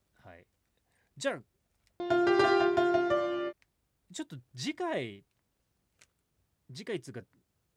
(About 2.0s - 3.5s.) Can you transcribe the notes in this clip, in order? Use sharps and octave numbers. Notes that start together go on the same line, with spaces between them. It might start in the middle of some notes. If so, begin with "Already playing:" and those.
Already playing: F4
F4
G4
G4
F4
F4
F4
F4
D5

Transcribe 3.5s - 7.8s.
ちょっと次回次回つうか